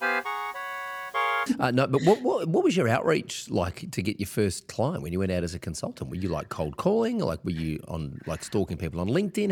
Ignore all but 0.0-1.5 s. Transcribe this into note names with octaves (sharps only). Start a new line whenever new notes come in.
B3 G4 C5 F5 G#5 B5
G#4 F#5 A#5 C#6
C#5 F#5 B5
G#4 A#4 C#5 F5 C6 C#6